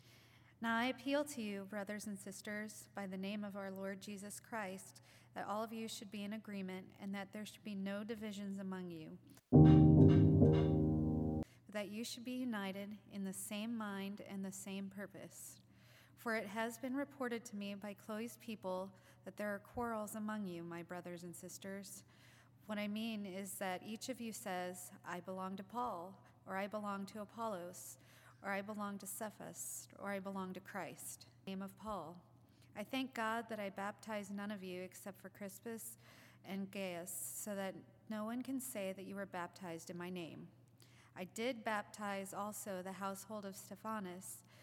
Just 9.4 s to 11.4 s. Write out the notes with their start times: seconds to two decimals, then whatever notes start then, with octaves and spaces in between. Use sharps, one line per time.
9.52 F1 D#2 D#3 A#3
9.97 G#1 G2 D#3
10.41 D#2 D#3 A#3